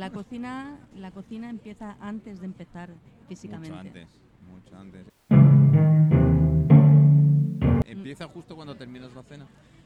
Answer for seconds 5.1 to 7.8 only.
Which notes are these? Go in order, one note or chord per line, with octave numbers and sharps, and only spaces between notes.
A2 C#3 E3 G#3
D#3
D#1 D#2 C3 E3
D3 F3 A3 C#4
D#1 C2 F2 A#2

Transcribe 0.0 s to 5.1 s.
La cocina, la cocina empieza antes de empezar físicamente. Mucho antes. Mucho antes.